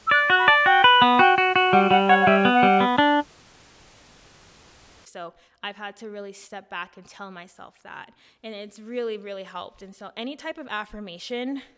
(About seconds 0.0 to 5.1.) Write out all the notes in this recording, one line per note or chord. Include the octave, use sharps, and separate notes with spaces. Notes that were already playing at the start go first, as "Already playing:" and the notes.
E6
D5 F#6
F#4 F#6
B5
D5 A5
F#4 G5
B4
B3
F#4 G5
F#4
F#4
G3 F#5
G3 F#5
C#5 F#5
F#5
G3 E5
B3
F#5
G3
B3
D4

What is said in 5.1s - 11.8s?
So I've had to really step back and tell myself that. And it's really, really helped. And so any type of affirmation